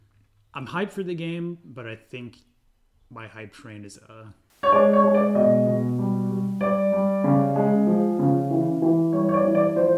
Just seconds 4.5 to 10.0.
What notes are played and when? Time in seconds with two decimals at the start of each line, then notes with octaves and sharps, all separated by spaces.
4.63 C#5
4.72 G#3 D5
4.93 C#5
5.04 G#3
5.14 D5
5.35 B2 D#5
5.67 B2
5.98 G3
6.30 G3
6.60 G3 D5
6.92 G3
7.24 C#3
7.56 G#3
7.87 F3
8.19 C#3
8.50 E3
8.82 E3
9.12 G3 C#5
9.29 C#5
9.34 D5
9.44 E3
9.55 D5
9.76 F3 C5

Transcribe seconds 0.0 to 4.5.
I'm hyped for the game, but I think my hype train is uh,